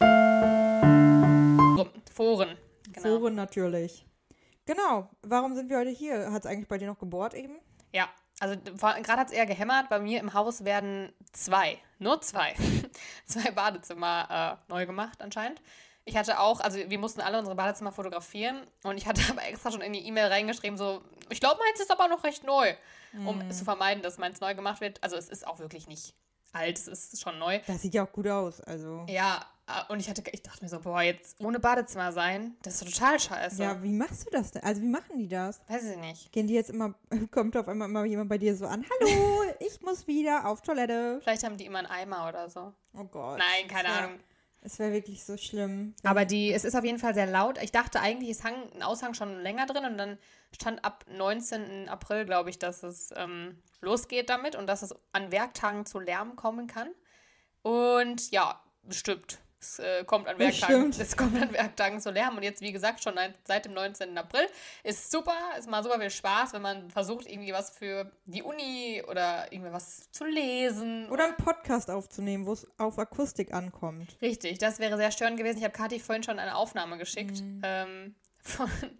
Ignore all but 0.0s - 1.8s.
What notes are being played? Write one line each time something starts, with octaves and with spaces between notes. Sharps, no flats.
A3 F5
A3
D3
D3
C6